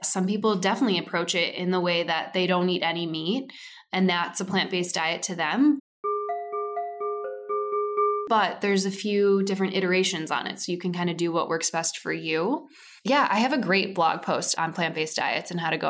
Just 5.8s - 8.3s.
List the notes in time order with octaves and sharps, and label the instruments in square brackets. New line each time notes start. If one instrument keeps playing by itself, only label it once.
[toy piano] G#4
F5
G#4
F5
G#4
C5
G#4
G#4
G#4